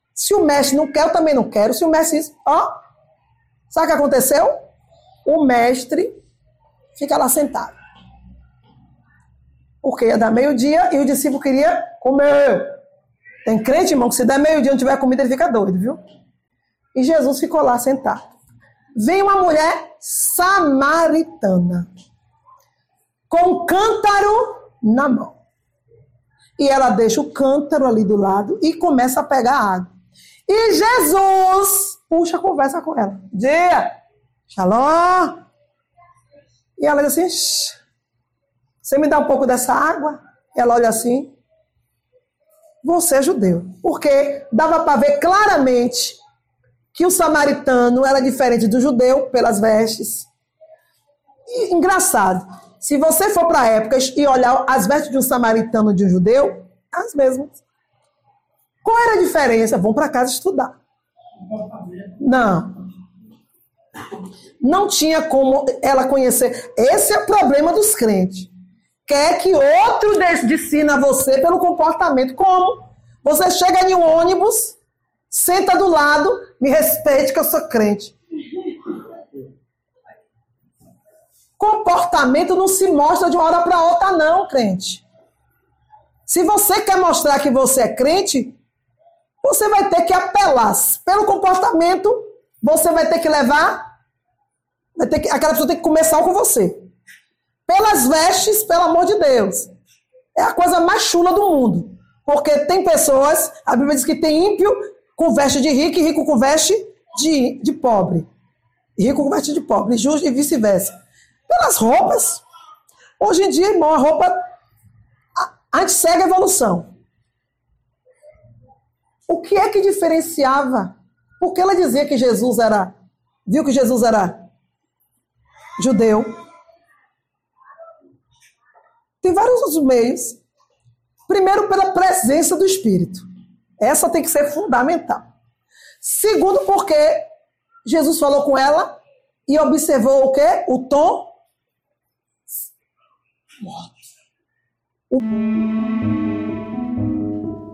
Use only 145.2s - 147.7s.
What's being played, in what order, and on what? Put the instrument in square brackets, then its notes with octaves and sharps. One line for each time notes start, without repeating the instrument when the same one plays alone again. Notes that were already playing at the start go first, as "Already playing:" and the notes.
Already playing: [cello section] A3
[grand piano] G#3
E4
B3
G#2
G#3
E4
B3
G#2
G#3
E4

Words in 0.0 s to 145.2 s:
Se o mestre não quer, eu também não quero. Se o mestre diz, ó. Sabe o que aconteceu? O mestre fica lá sentado. Porque ia dar meio-dia e o discípulo queria comer. Tem crente, irmão, que se der meio-dia e não tiver comida, ele fica doido, viu? E Jesus ficou lá sentado. Vem uma mulher samaritana com um cântaro na mão. E ela deixa o cântaro ali do lado e começa a pegar água. E Jesus puxa a conversa com ela. Dia, shalom. E ela diz assim: Você me dá um pouco dessa água? Ela olha assim: Você é judeu. Porque dava para ver claramente que o samaritano era diferente do judeu pelas vestes. E, engraçado, se você for para épocas e olhar as vestes de um samaritano e de um judeu, as mesmas. Qual era a diferença? Vão para casa estudar. Não. Não tinha como ela conhecer. Esse é o problema dos crentes. Quer que outro ensine a você pelo comportamento. Como? Você chega em um ônibus, senta do lado, me respeite que eu sou crente. Comportamento não se mostra de uma hora para outra, não, crente. Se você quer mostrar que você é crente, você vai ter que apelar. Pelo comportamento, você vai ter que levar. Vai ter que, aquela pessoa tem que começar com você. Pelas vestes, pelo amor de Deus. É a coisa mais chula do mundo. Porque tem pessoas, a Bíblia diz que tem ímpio com veste de rico e rico com veste de, de pobre. Rico com veste de pobre, justo e vice-versa. Pelas roupas. Hoje em dia, irmão, a roupa. A, gente segue a evolução. O que é que diferenciava? Porque ela dizia que Jesus era. Viu que Jesus era judeu. Tem vários meios. Primeiro, pela presença do Espírito. Essa tem que ser fundamental. Segundo, porque Jesus falou com ela e observou o quê? O tom o